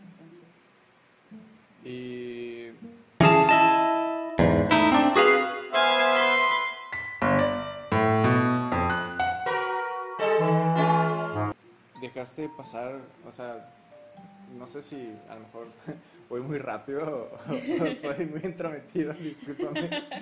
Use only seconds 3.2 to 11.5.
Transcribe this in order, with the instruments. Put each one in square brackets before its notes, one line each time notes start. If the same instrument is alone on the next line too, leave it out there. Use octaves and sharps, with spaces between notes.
[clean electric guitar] E3 C#4 G#4 A5
E4 D#5 A5
E2 G#2
A3 D#4 E4
C4 D4
F#4 G#4 B4 F5
[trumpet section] B3 C5 E5 [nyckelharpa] F5 G#5
[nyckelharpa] B4 C6
[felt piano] B6
G1
D5
A2
B2
F2
F#6
F#5
[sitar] F#4 A#4 B4
G3 G#3 A4
[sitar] D#3 [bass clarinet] E3
[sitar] G#3 C#4 F4
[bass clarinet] G#2